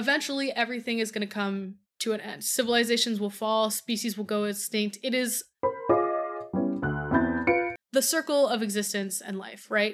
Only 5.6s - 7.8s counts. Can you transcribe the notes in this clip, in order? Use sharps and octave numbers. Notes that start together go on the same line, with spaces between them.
A#4 C5 B5
F4 G#4 C#5 D#5 D6
G3 B3 C#4 E4
D2 F#6
E2 C4 E4 B5 G6 A6
F4 B4 C#7 D7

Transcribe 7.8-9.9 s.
the circle of existence and life, right?